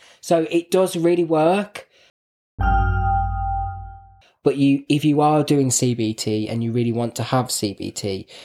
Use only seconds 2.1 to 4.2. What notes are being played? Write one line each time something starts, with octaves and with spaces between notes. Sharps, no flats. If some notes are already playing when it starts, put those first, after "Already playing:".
G#1 F#2 G5 D#6 F6